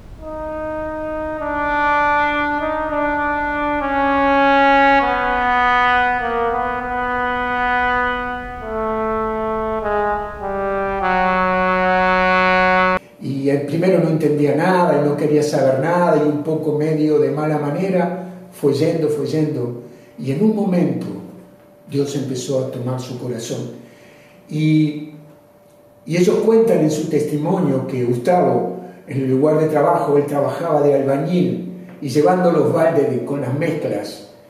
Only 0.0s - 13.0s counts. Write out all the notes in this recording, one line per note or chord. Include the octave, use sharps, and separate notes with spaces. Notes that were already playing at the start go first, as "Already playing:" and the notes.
D#4
D4
D#4
D4
C#4
B3
A#3
B3
B3
A3
G#3
G3
F#3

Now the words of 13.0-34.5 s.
y primero no entendía nada y no quería saber nada y un poco medio de mala manera fue yendo, fue yendo. Y en un momento Dios empezó a tomar su corazón. Y, y ellos cuentan en su testimonio que Gustavo, en el lugar de trabajo, él trabajaba de albañil y llevando los baldes con las mezclas,